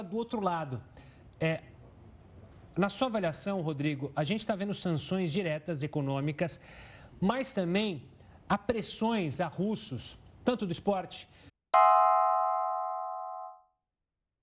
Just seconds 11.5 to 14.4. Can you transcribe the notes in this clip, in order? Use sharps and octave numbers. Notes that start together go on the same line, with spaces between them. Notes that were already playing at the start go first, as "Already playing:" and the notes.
E5 F#5 G#5 C6 D#6 E6